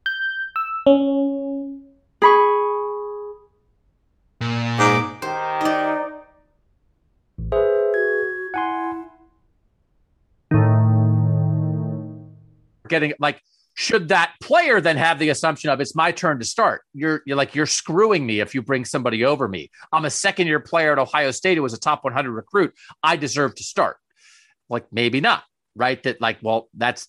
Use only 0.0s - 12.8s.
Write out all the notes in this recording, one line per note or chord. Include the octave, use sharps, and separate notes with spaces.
G6
E6
C#4
G#4 B5 C#6
A#2
G#2 D6
D#3 G4 C5
D#4 D5 D#5
A1
G#4 B4 C5 E5
F#4 G#6
E4 F#5 G#5 C6
A2 D#3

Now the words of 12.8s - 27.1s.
getting like. Should that player then have the assumption of it's my turn to start? You're you're like you're screwing me if you bring somebody over me. I'm a second year player at Ohio State who was a top 100 recruit. I deserve to start. Like maybe not right? That like, well, that's